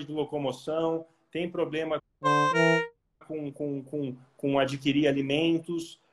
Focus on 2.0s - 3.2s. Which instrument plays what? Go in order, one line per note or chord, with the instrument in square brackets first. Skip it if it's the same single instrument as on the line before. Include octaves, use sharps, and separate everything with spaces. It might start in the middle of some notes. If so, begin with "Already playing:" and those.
[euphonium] D3 [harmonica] C5
[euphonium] E3 [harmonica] A#4